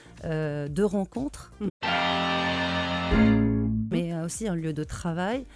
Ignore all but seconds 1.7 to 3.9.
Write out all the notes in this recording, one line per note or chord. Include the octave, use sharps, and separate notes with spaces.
F2 G4 D5 D#5 F5 A5 A#5
A1 A3 C#4 F4 G#4